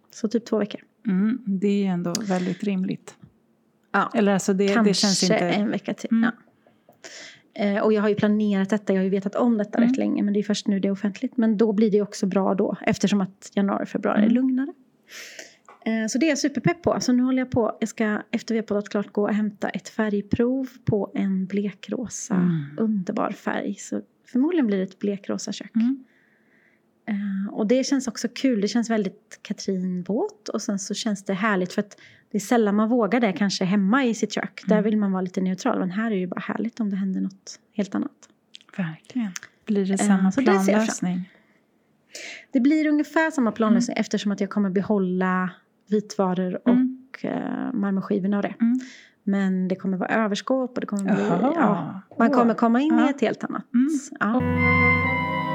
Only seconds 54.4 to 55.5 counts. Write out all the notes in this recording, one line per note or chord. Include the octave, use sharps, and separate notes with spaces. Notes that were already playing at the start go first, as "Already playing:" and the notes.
Already playing: F#2 E3 B3
C6
D#3 F#3 C4 D#4 B5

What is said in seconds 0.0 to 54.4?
Så typ två veckor. Mm, det är ju ändå väldigt rimligt. Ja, Eller alltså det, Kanske det känns inte... en vecka till. Mm. Ja. Eh, Och jag har ju planerat detta, jag har ju vetat om detta Mm. rätt länge men det är först nu det är offentligt. Men då blir det också bra då eftersom att januari februari är Mm. lugnare. Eh, Så det är jag superpepp på. Så nu håller jag på, jag ska efter vi har poddat klart gå och hämta ett färgprov på en blekrosa Mm. underbar färg. Så förmodligen blir det ett blekrosa kök. Mm. Eh, Och det känns också kul. Det känns väldigt Katrin båt och sen så känns det härligt för att det är sällan man vågar det kanske hemma i sitt kök. Där Mm. vill man vara lite neutral. Men här är det ju bara härligt om det händer något helt annat. Verkligen. Blir det samma fram- planlösning? Det blir ungefär samma planlösning eftersom att jag kommer behålla vitvaror och Mm. marmorskivorna och det. Mm. Men det kommer vara överskåp och det kommer bli... Ja, man kommer komma in i Ja. ett helt annat... Mm. Ja.